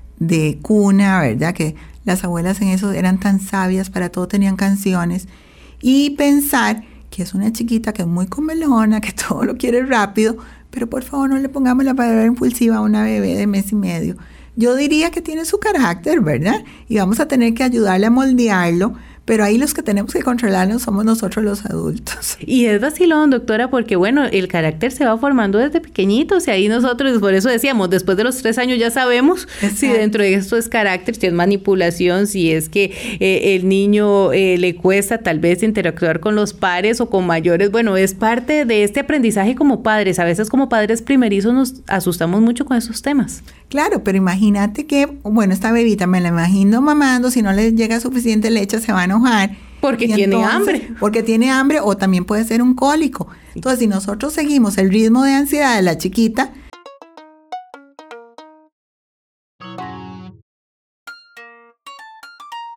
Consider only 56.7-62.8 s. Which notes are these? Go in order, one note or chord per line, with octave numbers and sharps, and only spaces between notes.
F4
C#5
E4
D#4
F#5
C#4
D#4
A#3
D#4
B2 F#3 E4 C#5
F2 G#2 F#3 C#4 F#4 A#6
F6
A#3
C#5
A5
F6
D6
A#5